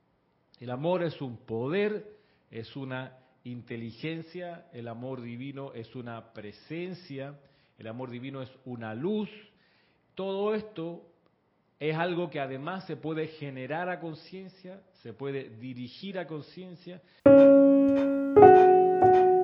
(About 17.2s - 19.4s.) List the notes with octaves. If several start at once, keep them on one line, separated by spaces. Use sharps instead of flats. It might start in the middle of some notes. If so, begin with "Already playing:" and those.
C#4
G#4
F#4
F#4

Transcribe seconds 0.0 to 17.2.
el amor es un poder, es una inteligencia, el amor divino es una presencia, el amor divino es una luz. Todo esto es algo que además se puede generar a conciencia, se puede dirigir a conciencia